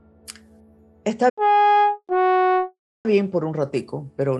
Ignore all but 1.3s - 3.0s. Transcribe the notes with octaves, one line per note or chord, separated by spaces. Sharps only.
G#4
F#4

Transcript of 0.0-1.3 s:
está